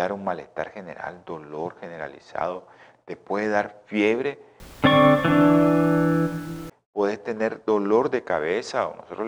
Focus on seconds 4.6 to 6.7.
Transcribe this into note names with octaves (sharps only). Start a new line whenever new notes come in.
D3 C4 D5 C#6
E3 D4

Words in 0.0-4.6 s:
dar un malestar general, dolor generalizado, te puede dar fiebre